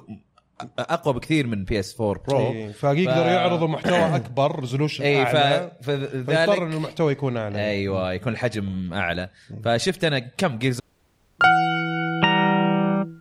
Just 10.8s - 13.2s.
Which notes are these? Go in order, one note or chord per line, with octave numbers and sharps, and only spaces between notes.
E3 F#5 F6
G3 A#5